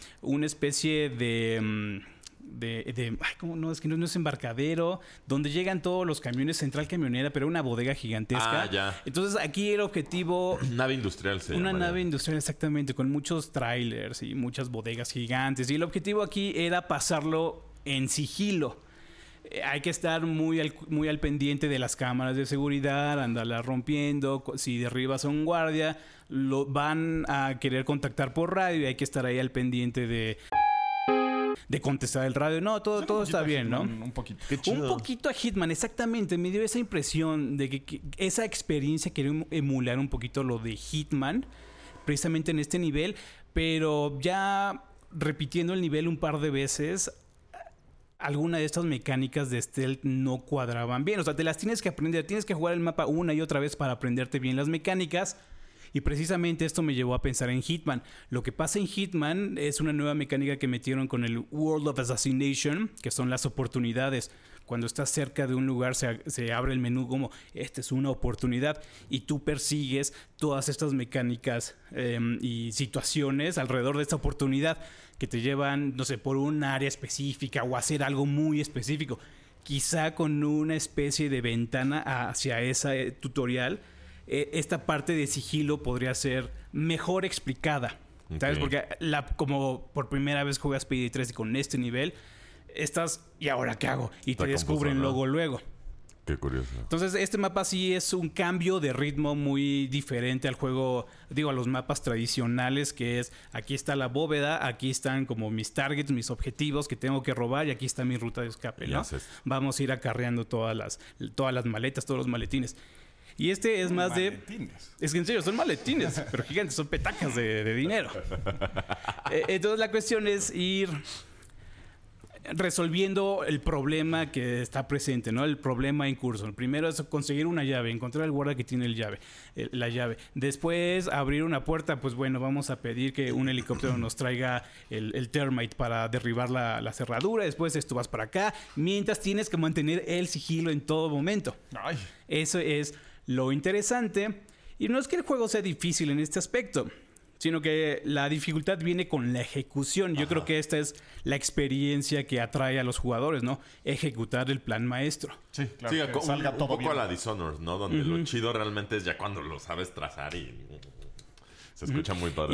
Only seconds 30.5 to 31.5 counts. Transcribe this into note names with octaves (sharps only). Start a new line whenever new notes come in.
G5 G#5
C4 G#4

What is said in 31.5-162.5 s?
de contestar el radio. No, todo, todo está bien, ¿no? Un poquito. Qué chido. Un poquito a Hitman, exactamente. Me dio esa impresión de que, que esa experiencia quería em- emular un poquito lo de Hitman, precisamente en este nivel, pero ya repitiendo el nivel un par de veces, alguna de estas mecánicas de stealth no cuadraban bien. O sea, te las tienes que aprender, tienes que jugar el mapa una y otra vez para aprenderte bien las mecánicas. Y precisamente esto me llevó a pensar en Hitman. Lo que pasa en Hitman es una nueva mecánica que metieron con el World of Assassination, que son las oportunidades. Cuando estás cerca de un lugar se, se abre el menú como, esta es una oportunidad, y tú persigues todas estas mecánicas eh, y situaciones alrededor de esta oportunidad que te llevan, no sé, por un área específica o hacer algo muy específico. Quizá con una especie de ventana hacia ese tutorial eh, esta parte de sigilo podría ser mejor explicada. ¿Sabes? Ok. Porque la, como por primera vez juegas PD3 y con este nivel, estás, ¿y ahora qué hago? Y Está te descubren luego, luego. Qué curioso. Entonces, este mapa sí es un cambio de ritmo muy diferente al juego, digo, a los mapas tradicionales, que es aquí está la bóveda, aquí están como mis targets, mis objetivos que tengo que robar y aquí está mi ruta de escape, ¿no? Vamos a ir acarreando todas las, todas las maletas, todos los maletines. Y este es más de... Maletines. Es que en serio, son maletines, pero gigantes, son petacas de, de dinero. Eh, Entonces la cuestión es ir resolviendo el problema que está presente, ¿no? El problema en curso. El primero es conseguir una llave, encontrar al guarda que tiene el llave, el- la llave. Después abrir una puerta, pues bueno, vamos a pedir que un helicóptero nos traiga el, el termite para derribar la, la cerradura. Después esto vas para acá, mientras tienes que mantener el sigilo en todo momento. Ay, Eso es lo interesante. Y no es que el juego sea difícil en este aspecto, sino que la dificultad viene con la ejecución. Yo creo que esta es la experiencia que atrae a los jugadores, ¿no? Ejecutar el plan maestro. sí, claro. sí, que un, salga un todo poco bien. a la Dishonored, ¿no? Donde lo chido realmente es ya cuando lo sabes trazar y... Se escucha muy padre.